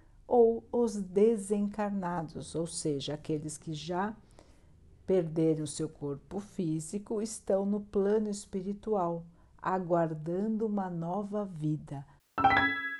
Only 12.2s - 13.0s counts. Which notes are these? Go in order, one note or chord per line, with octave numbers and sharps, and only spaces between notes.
E6
G5
B6
G#6